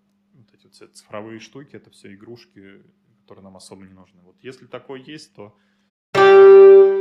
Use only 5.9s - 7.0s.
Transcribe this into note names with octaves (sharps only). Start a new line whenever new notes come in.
G3 G4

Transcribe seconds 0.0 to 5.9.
вот эти вот цифровые штуки, это все игрушки, которые нам особо не нужны. Вот если такое есть, то,